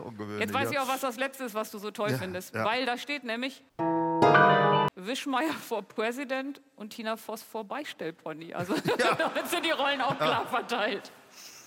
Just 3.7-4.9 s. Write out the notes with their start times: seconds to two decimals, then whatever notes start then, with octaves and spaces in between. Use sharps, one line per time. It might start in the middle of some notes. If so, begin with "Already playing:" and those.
3.79 E3 A#5
4.22 D3 D#3 D#4 G#4 B4 F5
4.35 G3 D6 F#6 G6
4.50 D5 B5
4.73 D5 A5